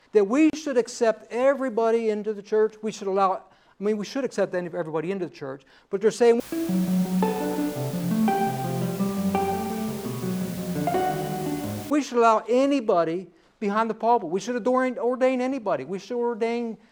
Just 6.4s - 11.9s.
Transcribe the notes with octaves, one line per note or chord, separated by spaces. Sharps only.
E4
F#3
F#3
F#3
B3 A4 A5
D4
D4
C3
F3
A3
F3 G4 G5
C3
F3
G3
G3
F#2
F#2 G4 G5
A3
A3
C#2
B2
F#3
F2
F2
D3
F5
G3 F#4 F#5
D#3
D#2
D4
G#2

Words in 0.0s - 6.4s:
That we should accept everybody into the church. We should allow, I mean, we should accept everybody into the church, but they're saying